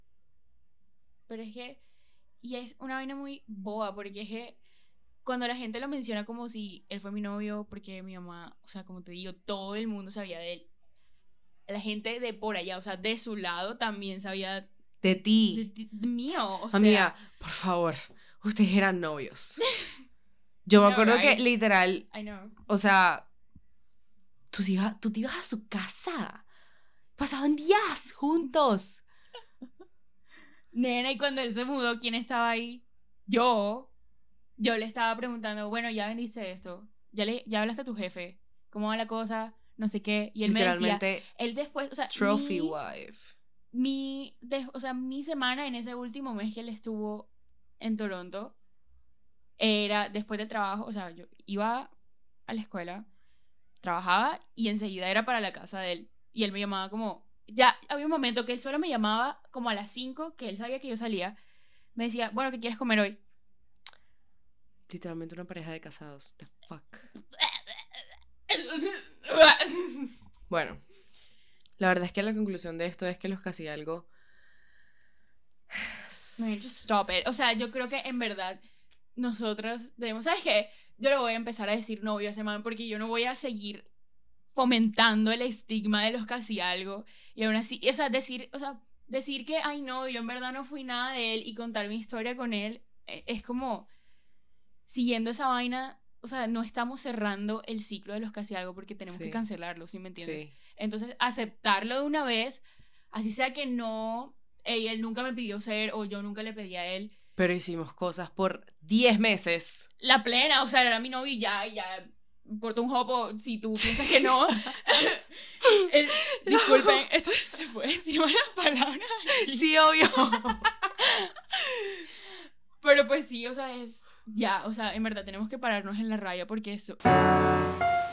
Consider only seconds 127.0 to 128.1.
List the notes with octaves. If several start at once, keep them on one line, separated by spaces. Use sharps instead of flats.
F2 D3 F#3 F#5
F5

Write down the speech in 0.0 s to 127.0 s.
Pero es que... Y es una vaina muy boba, porque es que cuando la gente lo menciona como si él fue mi novio, porque mi mamá, o sea, como te digo, todo el mundo sabía de él. La gente de por allá, o sea, de su lado también sabía De ti. de, mío. O sea, Amiga, por favor, ustedes eran novios. Yo me No, acuerdo que literal, I know. o sea, tú, te ibas- tú te ibas a su casa. Pasaban días juntos. Nena, y cuando él se mudó, ¿quién estaba ahí? Yo. Yo le estaba preguntando, bueno, ya vendiste esto. Ya, le, ya hablaste a tu jefe. ¿Cómo va la cosa? No sé qué. Y él me decía, Literalmente, él después, o sea, trophy mi, wife. mi, de- o sea, mi semana en ese último mes que él estuvo en Toronto era después del trabajo, o sea, yo iba a la escuela, trabajaba y enseguida era para la casa de él. Y él me llamaba como, ya había un momento que él solo me llamaba como a las 5, que él sabía que yo salía. Me decía, bueno, ¿qué quieres comer hoy? Literalmente una pareja de casados. The fuck. Bueno, la verdad es que la conclusión de esto es que los casi algo. Man, just stop it. O sea, yo creo que en verdad nosotros debemos, ¿sabes qué? Yo le voy a empezar a decir novio a ese man porque yo no voy a seguir fomentando el estigma de los casi algo y aún así, o sea, decir, o sea, decir que ay no, yo en verdad no fui nada de él y contar mi historia con él eh, es como siguiendo esa vaina, o sea, no estamos cerrando el ciclo de los casi algo porque tenemos Sí. que cancelarlo, ¿sí me entiendes? Sí. Entonces, aceptarlo de una vez, así sea que no, él nunca me pidió ser o yo nunca le pedí a él. Pero hicimos cosas por 10 meses. La plena, o sea, era mi novio y ya, y ya, importa un jopo si tú piensas que no. Eh, disculpen, esto se puede decir malas palabras. Sí, obvio. Pero pues sí, o sea, es. Ya, o sea, en verdad tenemos que pararnos en la raya porque eso.